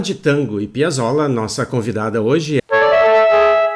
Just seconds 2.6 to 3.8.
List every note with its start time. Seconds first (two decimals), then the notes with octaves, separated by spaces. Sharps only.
2.72 A4 C#5
2.81 D5
2.92 E5
3.02 A4
3.32 G#4